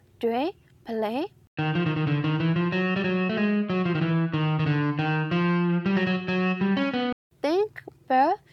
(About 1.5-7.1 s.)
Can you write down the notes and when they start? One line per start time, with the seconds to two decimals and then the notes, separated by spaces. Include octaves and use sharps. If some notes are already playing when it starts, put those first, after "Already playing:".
1.59 D#3
1.75 F3
1.86 D#3
1.96 D#3
2.07 D3
2.24 D#3
2.40 E3
2.56 F3
2.72 F#3
2.96 G3
3.04 F#3
3.29 A3
3.37 G#3
3.70 F#3
3.85 F3
3.95 D#3
4.01 E3
4.33 D#3
4.59 D#3
4.66 D3
4.99 D#3
5.31 F3
5.86 G3
5.97 F#3
6.07 F#3
6.28 F#3
6.61 G3
6.77 C#4
6.94 B3